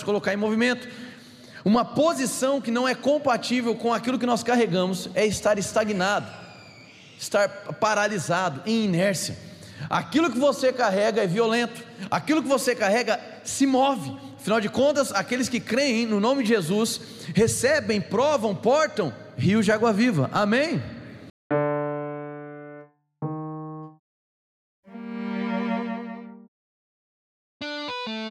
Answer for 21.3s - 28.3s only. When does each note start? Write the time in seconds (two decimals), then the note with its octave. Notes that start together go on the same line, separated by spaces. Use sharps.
21.51 D3
23.22 D#3
24.88 G3 A#3
27.61 D4
27.88 B4
28.07 A3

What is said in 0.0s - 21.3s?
colocar em movimento. Uma posição que não é compatível com aquilo que nós carregamos é estar estagnado, estar paralisado, em inércia. Aquilo que você carrega é violento, aquilo que você carrega se move. Afinal de contas, aqueles que creem no nome de Jesus recebem, provam, portam rios de água viva. Amém?